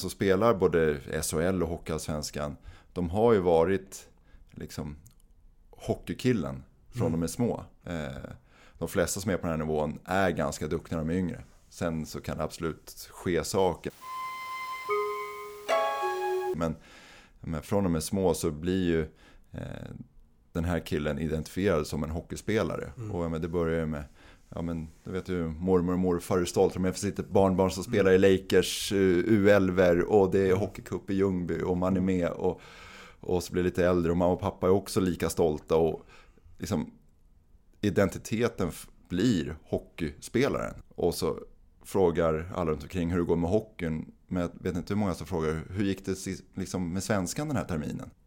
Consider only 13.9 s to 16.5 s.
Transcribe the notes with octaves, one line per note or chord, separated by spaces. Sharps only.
C6
G#4 D#6 C#7
C#5 E5 G#5 C#6
F#4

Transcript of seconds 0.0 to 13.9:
som spelar både SHL och Hockeyallsvenskan, de har ju varit liksom hockeykillen från de är små. Eh, de flesta som är på den här nivån är ganska duktiga när de är yngre. Sen så kan det absolut ske saker,